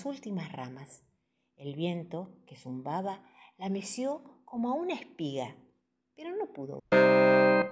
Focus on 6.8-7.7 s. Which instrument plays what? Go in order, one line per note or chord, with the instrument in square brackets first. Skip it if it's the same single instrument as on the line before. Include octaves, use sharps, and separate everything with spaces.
[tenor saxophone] C3 [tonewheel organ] G3 D#4 C5